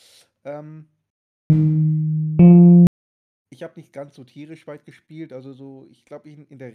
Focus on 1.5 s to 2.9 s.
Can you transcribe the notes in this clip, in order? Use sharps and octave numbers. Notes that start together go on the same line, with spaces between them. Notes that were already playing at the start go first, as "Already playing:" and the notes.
Already playing: D#3
F3